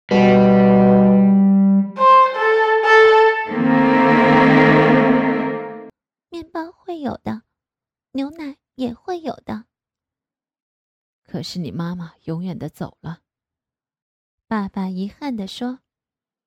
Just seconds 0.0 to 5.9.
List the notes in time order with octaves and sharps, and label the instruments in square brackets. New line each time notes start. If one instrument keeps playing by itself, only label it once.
[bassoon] B2 [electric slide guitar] G3
[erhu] C5
A4
A4
[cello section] D#3 A3 A#3 C4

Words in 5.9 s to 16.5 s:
面包会有的，牛奶也会有的。可是你妈妈永远的走了。爸爸遗憾的说。